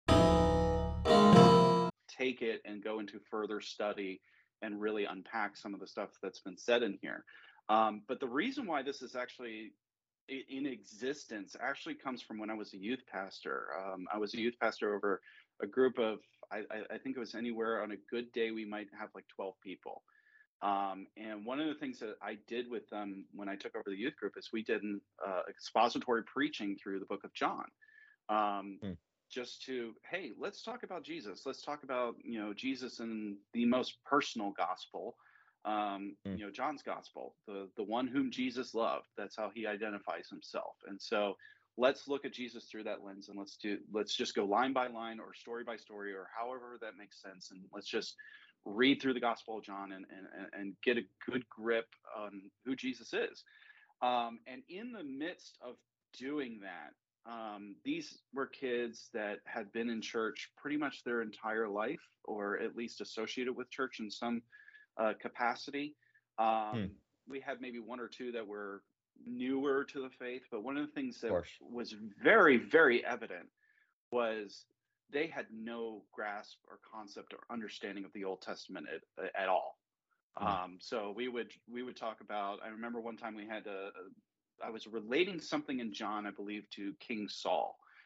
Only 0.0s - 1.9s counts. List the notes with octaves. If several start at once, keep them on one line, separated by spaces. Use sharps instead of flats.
D1 F2 E3 D#4
D#2 C#3 G#3
C3 F3 A#3 E4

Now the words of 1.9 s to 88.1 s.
take it and go into further study and really unpack some of the stuff that's been said in here um, but the reason why this is actually in existence actually comes from when I was a youth pastor. Um, I was a youth pastor over a group of, I, I, think it was anywhere on a good day, we might have like 12 people. Um, and one of the things that I did with them when I took over the youth group is we did an uh, expository preaching through the book of John. Um, hmm. Just to, hey, let's talk about Jesus. Let's talk about, you know, Jesus in the most personal gospel um, mm. you know john's gospel the the one whom jesus loved that's how he identifies himself and so let's look at jesus through that lens and let's do let's just go line by line or story by story or however that makes sense and let's just read through the gospel of john and and, and get a good grip on who jesus is um, and in the midst of doing that um, these were kids that had been in church pretty much their entire life or at least associated with church in some uh, capacity. Um, hmm. We had maybe one or two that were newer to the faith, but one of the things that was very, very evident was they had no grasp or concept or understanding of the Old Testament at, at all. Hmm. Um, so we would we would talk about. I remember one time we had a, a I was relating something in John, I believe, to King Saul,